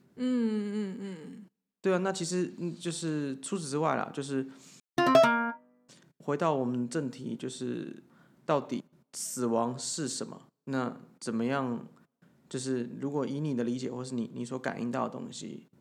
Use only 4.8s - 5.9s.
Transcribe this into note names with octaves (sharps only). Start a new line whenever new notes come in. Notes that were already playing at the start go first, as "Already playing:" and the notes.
F4
C4
E5
A#3